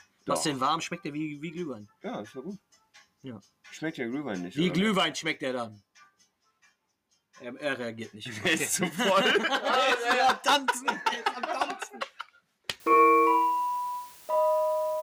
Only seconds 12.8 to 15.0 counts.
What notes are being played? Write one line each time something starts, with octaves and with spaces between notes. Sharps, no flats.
E4 A#4 C#6 D7
B5
D#5 B5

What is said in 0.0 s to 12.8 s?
Doch. Was denn warm schmeckt der wie, wie Glühwein. Ja, ist ja gut. Ja. Schmeckt ja Glühwein nicht. Wie oder? Glühwein schmeckt der dann? Er, er reagiert nicht. Der ist zu voll. Er ist am Tanzen. Er ist am Tanzen.